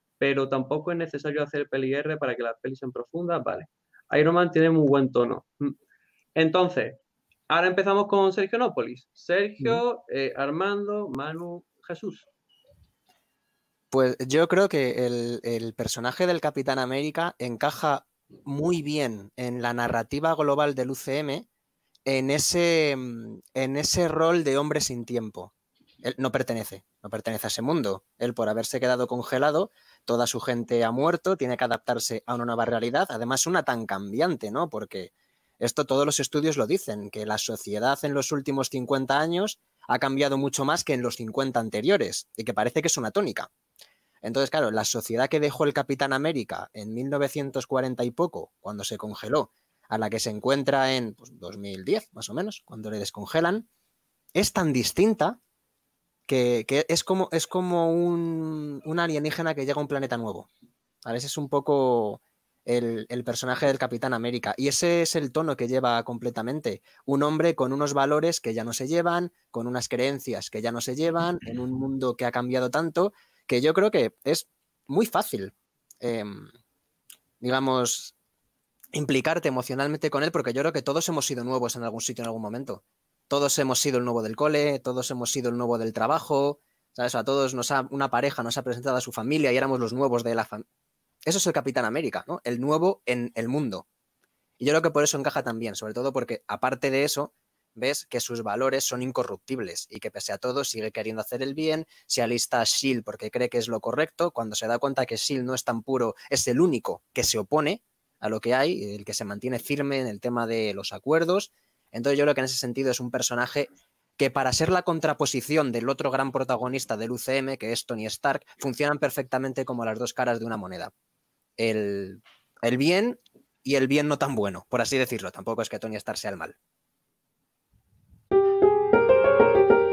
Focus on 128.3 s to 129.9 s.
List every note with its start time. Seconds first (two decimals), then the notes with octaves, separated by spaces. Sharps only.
128.31 G4
128.62 G#4
128.93 A#4
129.09 C5
129.24 C#5
129.40 A#4
129.55 G4
129.70 A#4